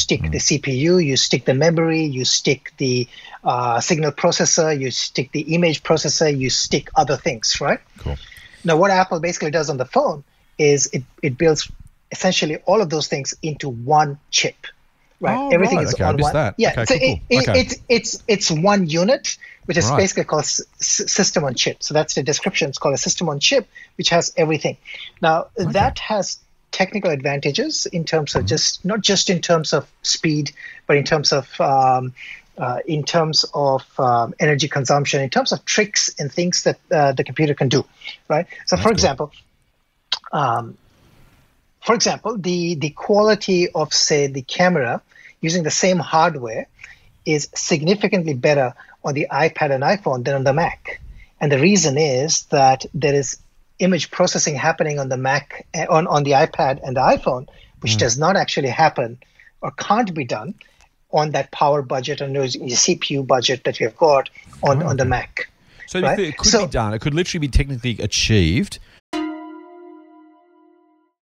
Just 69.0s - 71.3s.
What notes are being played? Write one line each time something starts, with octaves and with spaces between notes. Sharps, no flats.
D#4 F4 F5 B5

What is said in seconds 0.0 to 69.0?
stick the CPU, you stick the memory, you stick the uh, signal processor, you stick the image processor, you stick other things, right? Cool. Now, what Apple basically does on the phone is it, it builds essentially all of those things into one chip. Right, oh, everything right. is okay, on one. That. Yeah, okay, so cool, it, okay. it, it's it's it's one unit, which is Right. basically called s- system on chip. So that's the description. It's called a system on chip, which has everything. Now that has technical advantages in terms Mm-hmm. of just not just in terms of speed, but in terms of um, uh, in terms of um, energy consumption, in terms of tricks and things that uh, the computer can do, right? So, for cool. example, um, for example, the the quality of say the camera using the same hardware is significantly better on the iPad and iPhone than on the Mac. And the reason is that there is image processing happening on the Mac eh, on, on the iPad and the iPhone, which does not actually happen or can't be done on that power budget and those CPU budget that we have got on, on the Mac. So right? it could So- be done. It could literally be technically achieved,